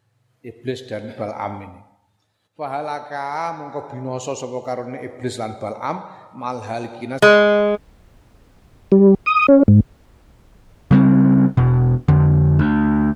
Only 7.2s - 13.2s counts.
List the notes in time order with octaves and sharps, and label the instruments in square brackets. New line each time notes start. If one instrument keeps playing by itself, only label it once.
[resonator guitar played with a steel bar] G#3
[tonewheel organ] G3
D#6
C#4
G#2
[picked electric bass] C#3 G3 A#3 C4
E1 B2
F2 D3
D2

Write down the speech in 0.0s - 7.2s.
Iblis dan Bal'am ini. Fahalaka mongko binoso sapa karone iblis lan Bal'am mal halikina